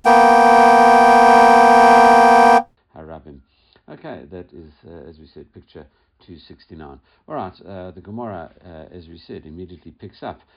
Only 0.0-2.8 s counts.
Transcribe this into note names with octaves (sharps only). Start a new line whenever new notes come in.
A#3 B3 G5